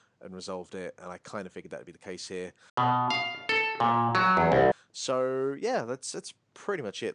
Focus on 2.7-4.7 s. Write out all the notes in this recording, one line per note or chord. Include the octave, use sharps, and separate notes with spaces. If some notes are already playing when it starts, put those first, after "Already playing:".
B2
F5
A4
A#2
F#3
E2
C2